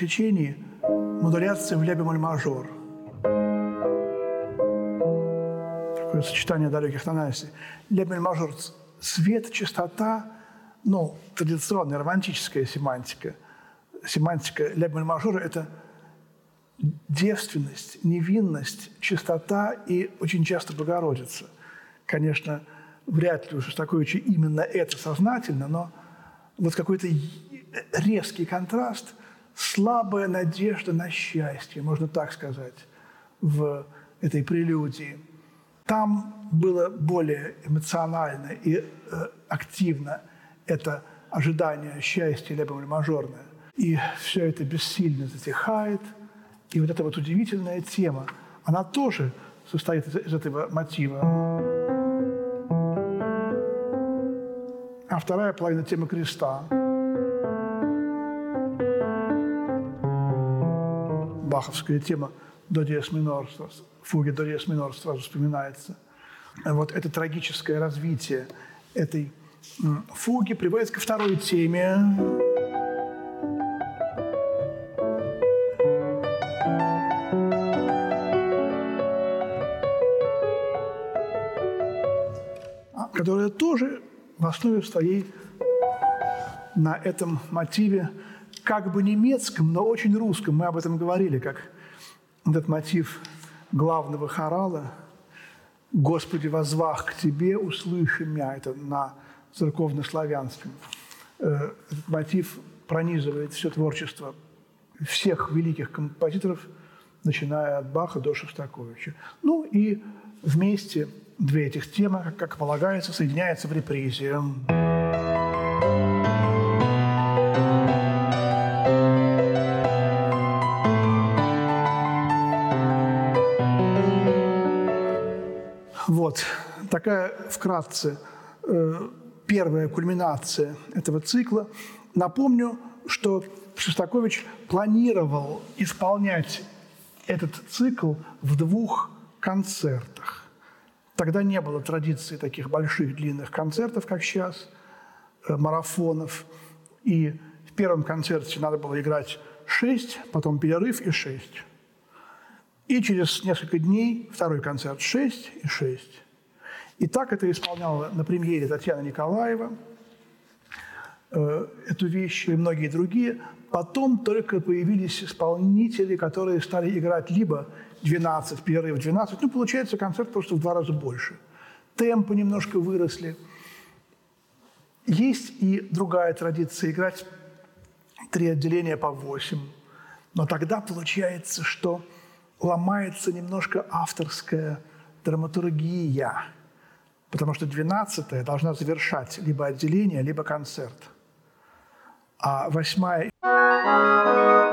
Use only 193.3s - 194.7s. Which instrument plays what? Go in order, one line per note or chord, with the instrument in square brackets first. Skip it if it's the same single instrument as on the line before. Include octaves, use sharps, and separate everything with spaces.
[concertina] B3 F#4 F#5
G#5
A#5
G#3 C#4 G#4 B5
D#6
G#3 B3 D#4 D#6
C#6
D#6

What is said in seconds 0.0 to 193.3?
сечении» модуляция в ля бемоль мажор– такое сочетание далеких тональностей. Лебель мажор– свет, чистота, ну, традиционная романтическая семантика. Семантика лебель мажора– это девственность, невинность, чистота и очень часто Богородица. конечно, вряд ли у Шостаковича именно это сознательно, но вот какой-то резкий контраст, слабая надежда на счастье, можно так сказать, в этой прелюдии. Там было более эмоционально и э, активно это ожидание счастья либо мажорное. И все это бессильно затихает. И вот эта вот удивительная тема, она тоже состоит из, из этого мотива. А вторая половина темы креста. Баховская тема до диез минор, фуги до диез минор сразу вспоминается. Вот это трагическое развитие этой фуги приводит ко второй теме. которая тоже в основе своей на этом мотиве, как бы немецком, но очень русском. Мы об этом говорили, как этот мотив главного хорала «Господи, возвах к Тебе, услыши меня»– это на церковнославянском. Э, этот мотив пронизывает все творчество всех великих композиторов, начиная от Баха до Шостаковича. Ну и вместе две этих темы, как полагается, соединяются в репризе. Вот такая вкратце э, первая кульминация этого цикла. Напомню, что Шостакович планировал исполнять этот цикл в двух концертах. Тогда не было традиции таких больших длинных концертов, как сейчас, э, марафонов. И в первом концерте надо было играть шесть, потом перерыв и шесть. И через несколько дней второй концерт шесть и шесть. И так это исполняла на премьере Татьяна Николаева, э, эту вещь и многие другие. Потом только появились исполнители, которые стали играть либо 12, перерыв 12, ну, получается, концерт просто в два раза больше. Темпы немножко выросли. Есть и другая традиция– играть три отделения по 8. Но тогда получается, что ломается немножко авторская драматургия– потому что 12 должна завершать либо отделение, либо концерт. А 8